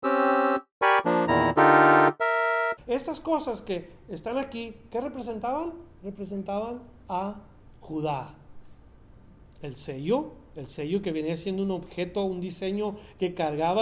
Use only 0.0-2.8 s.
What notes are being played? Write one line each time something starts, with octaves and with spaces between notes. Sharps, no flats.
C4 C#4 G4 E6
G4 A#4 D5 G#5 B5 C#6
F3 A#3 D4
E2 A#2 D#3 E4 A#5
D3 D#4 F4 G4 A4 A#4
A#4 E5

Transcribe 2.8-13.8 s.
estas cosas que están aquí, ¿qué representaban? Representaban a Judá. El sello, el sello que venía siendo un objeto, un diseño que cargaba